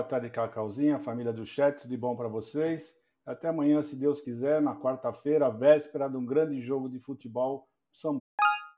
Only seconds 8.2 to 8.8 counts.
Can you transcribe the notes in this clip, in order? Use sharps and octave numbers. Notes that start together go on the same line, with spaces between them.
G#5 D#6 F6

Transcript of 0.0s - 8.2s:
tarde, Cacauzinha, família do chat, tudo de bom para vocês. Até amanhã, se Deus quiser, na quarta-feira, véspera de um grande jogo de futebol, São